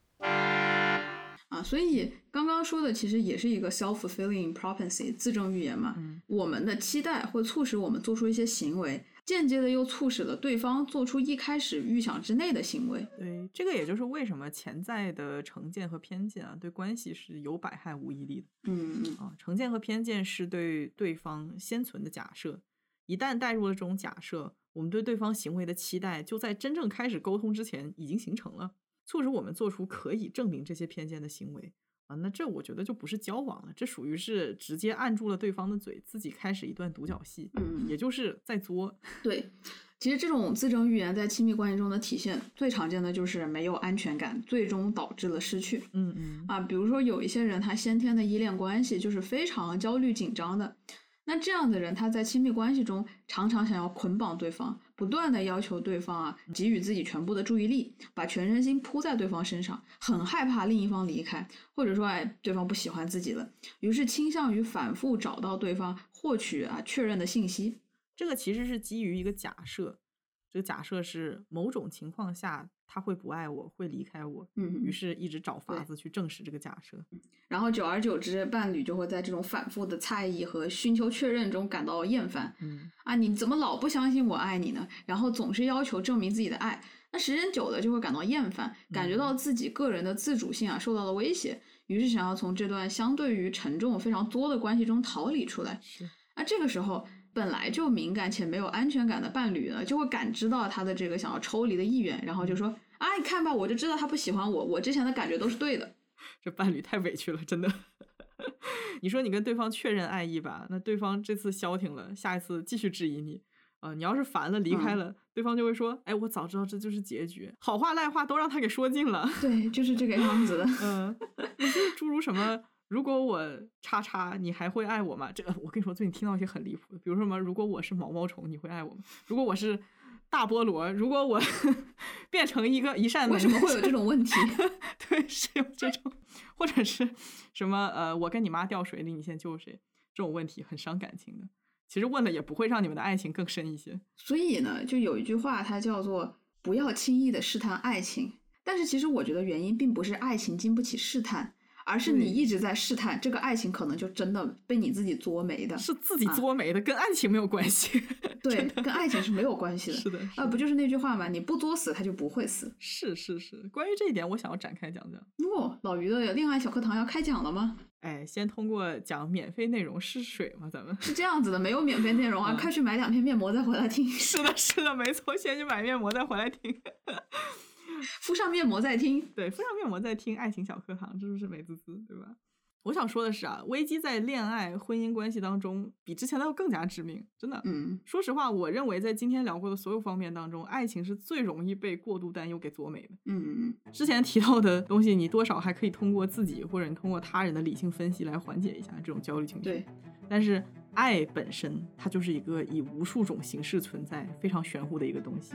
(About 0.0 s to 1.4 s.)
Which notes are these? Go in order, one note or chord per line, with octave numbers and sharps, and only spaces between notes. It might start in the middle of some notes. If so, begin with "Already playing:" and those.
D3 G3 D4 F4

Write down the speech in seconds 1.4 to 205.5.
啊，所以刚刚说的其实也是一个 self-fulfilling prophecy 自证预言嘛。嗯我们的期待会促使我们做出一些行为，间接的又促使了对方做出一开始预想之内的行为。对，这个也就是为什么潜在的成见和偏见啊，对关系是有百害无一利的嗯嗯啊。成见和偏见是对对方先存的假设，一旦带入了这种假设，我们对对方行为的期待就在真正开始沟通之前已经形成了，促使我们做出可以证明这些偏见的行为啊。那这我觉得就不是交往了，这属于是直接按住了对方的嘴，自己开始一段独角戏，嗯也就是在作。对，其实这种自证预言在亲密关系中的体现，最常见的就是没有安全感，最终导致了失去。嗯嗯啊，比如说有一些人他先天的依恋关系就是非常焦虑紧张的，那这样的人他在亲密关系中常常想要捆绑对方，不断的要求对方啊给予自己全部的注意力，把全身心扑在对方身上，很害怕另一方离开，或者说哎对方不喜欢自己了，于是倾向于反复找到对方，获取啊确认的信息。这个其实是基于一个假设，这个假设是某种情况下他会不爱我，会离开我，嗯于是一直找法子去证实这个假设。然后久而久之，伴侣就会在这种反复的猜疑和寻求确认中感到厌烦。嗯，啊，你怎么老不相信我爱你呢？然后总是要求证明自己的爱，那时间久了就会感到厌烦，感觉到自己个人的自主性啊受到了威胁，于是想要从这段相对于沉重、非常多的关系中逃离出来。是，那这个时候，本来就敏感且没有安全感的伴侣呢，就会感知到他的这个想要抽离的意愿，然后就说：“啊，你看吧，我就知道他不喜欢我，我之前的感觉都是对的。这伴侣太委屈了，真的。你说你跟对方确认爱意吧，那对方这次消停了，下一次继续质疑你。啊、你要是烦了离开了，对方就会说：“哎，我早知道这就是结局，好话赖话都让他给说尽了。”对，就是这个样子的。嗯，也就是诸如什么，如果我叉叉，你还会爱我吗？这个我跟你说，最近听到一些很离谱的，比如说什么，如果我是毛毛虫，你会爱我吗？如果我是大菠萝，如果我变成一个一扇门，为什么会有这种问题？对，是有这种，或者是什么呃，我跟你妈掉水里，你先救谁？这种问题很伤感情的。其实问了也不会让你们的爱情更深一些。所以呢，就有一句话，它叫做“不要轻易的试探爱情”。但是其实我觉得原因并不是爱情经不起试探，而是你一直在试探，这个爱情可能就真的被你自己作没的。是自己啊作没的，跟爱情没有关系。对，跟爱情是没有关系的。是的，是啊，的不就是那句话吗？你不作死，他就不会死。是是是。关于这一点，我想要展开讲讲。哦，老于的恋爱小课堂要开讲了吗？哎，先通过讲免费内容试水嘛，咱们。是这样子的，没有免费内容啊，嗯快去买两片面膜再回来听，是的，是的，没错，先去买面膜，再回来听。敷上面膜再听。对，敷上面膜再听爱情小课堂，这就是美滋滋，对吧？我想说的是啊，危机在恋爱、婚姻关系当中比之前的要更加致命，真的。嗯，说实话，我认为在今天聊过的所有方面当中，爱情是最容易被过度担忧给作美的。嗯之前提到的东西，你多少还可以通过自己或者你通过他人的理性分析来缓解一下这种焦虑情绪。对，但是爱本身它就是一个以无数种形式存在、非常玄乎的一个东西。